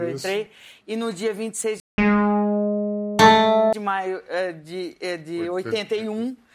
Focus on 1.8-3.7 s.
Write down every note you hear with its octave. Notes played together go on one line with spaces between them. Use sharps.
G#3
A3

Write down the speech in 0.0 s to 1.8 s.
isso. eu entrei, e no dia 26